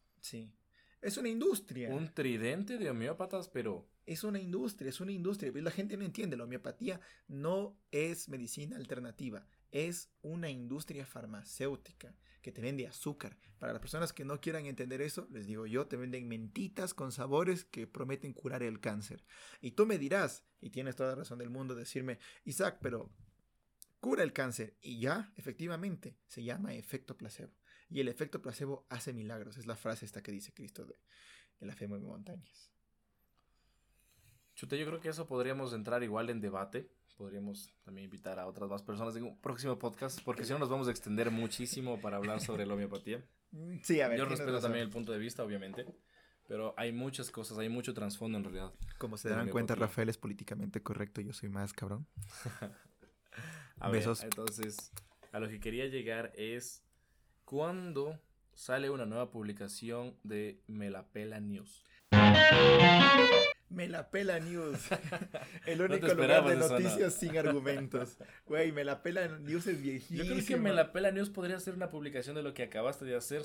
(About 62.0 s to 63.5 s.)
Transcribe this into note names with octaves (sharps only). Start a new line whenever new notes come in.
G#2
D#4
C#2
F3
C#4
B4
D5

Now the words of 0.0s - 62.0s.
Sí. Es una industria. Un tridente de homeópatas, pero. Es una industria, es una industria. La gente no entiende. La homeopatía no es medicina alternativa. Es una industria farmacéutica que te vende azúcar. Para las personas que no quieran entender eso, les digo yo, te venden mentitas con sabores que prometen curar el cáncer. Y tú me dirás, y tienes toda la razón del mundo, decirme, Isaac, pero cura el cáncer. Y ya, efectivamente, se llama efecto placebo. Y el efecto placebo hace milagros. Es la frase esta que dice Cristo de, la fe mueve montañas. Chute, yo creo que eso podríamos entrar igual en debate. Podríamos también invitar a otras más personas en un próximo podcast, porque si no nos vamos a extender muchísimo para hablar sobre la homeopatía. Sí, a ver. Yo respeto también el punto de vista, obviamente. Pero hay muchas cosas, hay mucho trasfondo en realidad. Como se dan cuenta, Rafael es políticamente correcto, yo soy más cabrón. a Besos. entonces, a lo que quería llegar es cuando sale una nueva publicación de Melapela News.